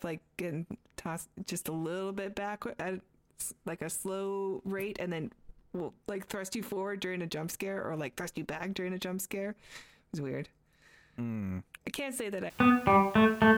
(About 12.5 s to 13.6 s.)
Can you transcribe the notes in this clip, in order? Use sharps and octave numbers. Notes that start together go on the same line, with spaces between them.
B3
G3
A3
A3